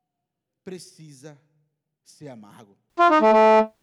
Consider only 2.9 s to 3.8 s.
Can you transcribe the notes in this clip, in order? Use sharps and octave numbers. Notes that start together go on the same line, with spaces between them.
F4
D#4
A3
A3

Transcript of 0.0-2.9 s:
precisa ser amargo.